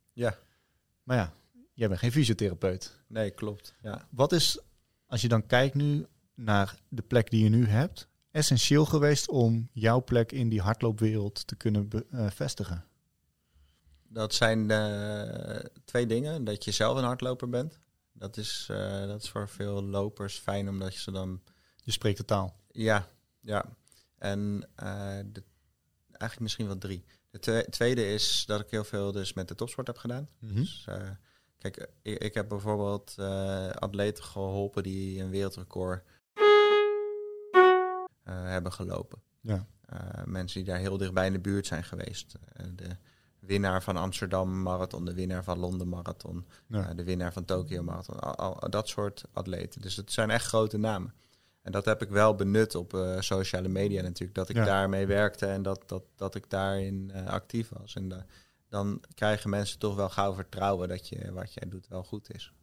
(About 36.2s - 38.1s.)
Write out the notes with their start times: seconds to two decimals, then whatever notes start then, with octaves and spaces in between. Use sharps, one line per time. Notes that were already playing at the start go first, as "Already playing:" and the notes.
36.39 G#4
37.54 F#4